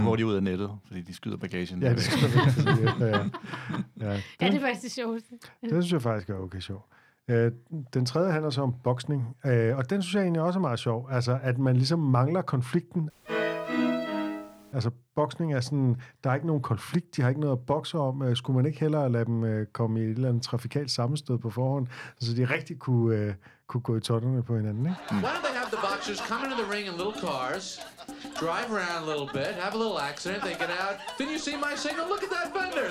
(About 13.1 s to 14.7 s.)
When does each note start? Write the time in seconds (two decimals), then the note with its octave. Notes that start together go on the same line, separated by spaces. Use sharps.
13.28 E3 A3 E4 D#5
13.66 E3 B3 D#4 E5
14.05 G#3 D#4